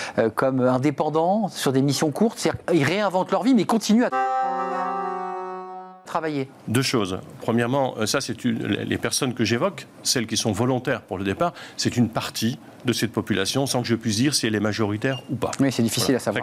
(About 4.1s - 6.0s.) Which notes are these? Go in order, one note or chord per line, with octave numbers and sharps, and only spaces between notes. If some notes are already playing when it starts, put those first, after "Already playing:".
C4 G4
F#3
G4
F#3 F#4
G4
F#4
F#3
F#3